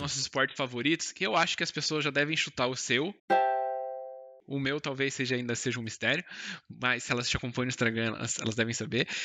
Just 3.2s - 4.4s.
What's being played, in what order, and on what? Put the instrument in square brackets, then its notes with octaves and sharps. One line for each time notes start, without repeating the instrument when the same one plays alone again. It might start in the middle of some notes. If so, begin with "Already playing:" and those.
[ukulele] G4 C5 E5 A5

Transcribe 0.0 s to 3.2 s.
nossos esportes favoritos, que eu acho que as pessoas já devem chutar o seu.